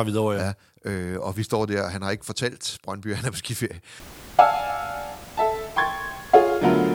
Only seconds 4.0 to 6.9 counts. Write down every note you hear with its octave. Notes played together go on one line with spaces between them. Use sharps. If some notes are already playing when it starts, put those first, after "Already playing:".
D5 F5 F#5 G#5 A5 E6
A4 E5 A5
G5 C6 C#6 G#6 A6
F4 G#4 C#5 F5
D3 F#3 A3 B3 F4 A#4